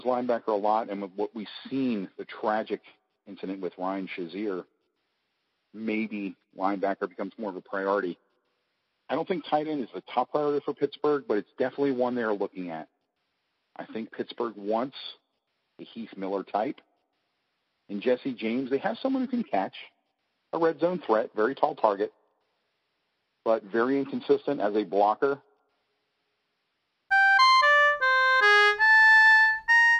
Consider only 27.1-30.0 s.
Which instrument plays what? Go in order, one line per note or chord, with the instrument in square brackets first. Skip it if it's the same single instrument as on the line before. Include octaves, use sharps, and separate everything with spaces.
[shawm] G5
C6
D5
C5
G#4
A5
A#5